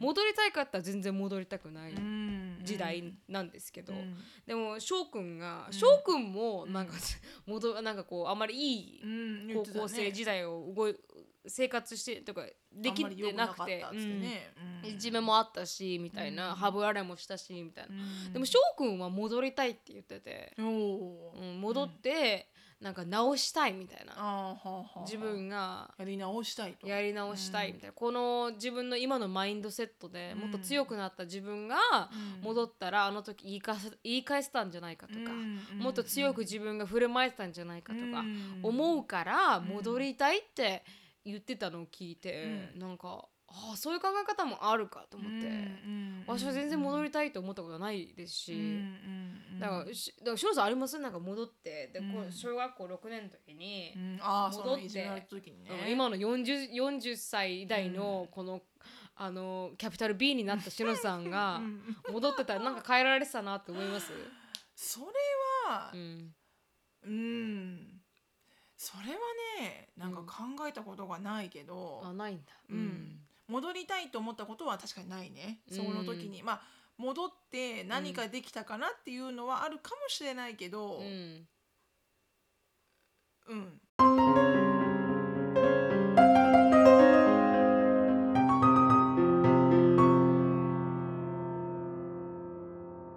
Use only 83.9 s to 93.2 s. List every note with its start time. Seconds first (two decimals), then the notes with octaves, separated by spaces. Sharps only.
83.99 C4 C6
84.18 A#5
84.27 C#3
84.36 C#5
84.54 G3
84.81 G3
85.09 C#3
85.35 C#3
85.56 C5
85.63 C#3 C#5
85.90 G3
86.17 C4 F5
86.35 G5
86.44 C4
86.54 F5
86.72 C4 D#5
86.85 C5
86.99 D#4 C#5
87.13 D#5
87.26 G#3
87.54 C4
87.81 C4
88.08 C4
88.35 C3 G5
88.49 C#6
88.62 C3 D#6
88.76 D#6
88.89 C3 D#6
89.17 F3
89.44 C3
89.71 F3
89.98 C3 C#6